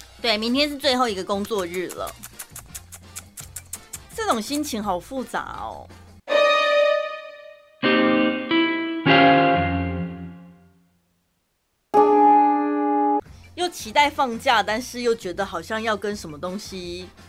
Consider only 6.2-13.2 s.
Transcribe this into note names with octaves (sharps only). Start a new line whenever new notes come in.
D5 D#5 D#6
A#3 C4 D#4 G4
E4
D#3 C#4 F4 G4 C5 F5
F2
D4 G#4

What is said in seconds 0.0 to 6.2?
对，明天是最后一个工作日了。这种心情好复杂哦，